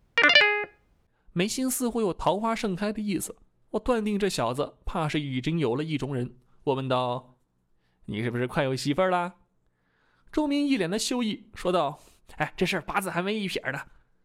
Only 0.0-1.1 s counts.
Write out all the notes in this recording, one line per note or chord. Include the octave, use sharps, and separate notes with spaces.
A#4
D4
F5
D5
G#4